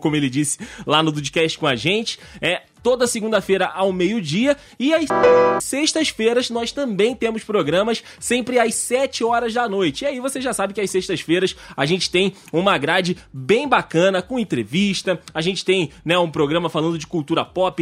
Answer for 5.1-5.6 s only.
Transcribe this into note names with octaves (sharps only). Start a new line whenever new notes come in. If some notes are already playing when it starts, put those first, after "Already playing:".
Already playing: B2 G3 E4 G4
B4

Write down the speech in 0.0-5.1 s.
como ele disse, lá no Dudcast com a gente. É, toda segunda-feira ao meio-dia e às